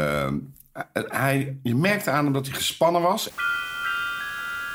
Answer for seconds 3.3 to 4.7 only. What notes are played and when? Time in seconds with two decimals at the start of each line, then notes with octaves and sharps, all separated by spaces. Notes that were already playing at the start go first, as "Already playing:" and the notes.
3.38 D6 F6 F#6 B6 D#7 G7
3.84 E6 G6 B6 F7
4.21 G#6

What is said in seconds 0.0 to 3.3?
Hij, je merkte aan hem dat hij gespannen was.